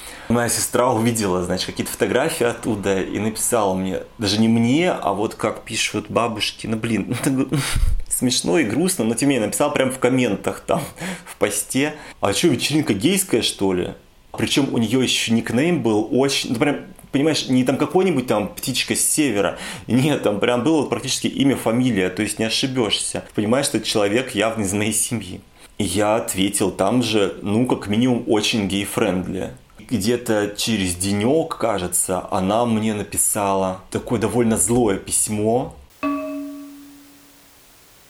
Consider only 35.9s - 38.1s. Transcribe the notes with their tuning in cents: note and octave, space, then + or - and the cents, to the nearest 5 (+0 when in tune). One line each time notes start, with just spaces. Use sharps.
C#4 +40 D#5 +0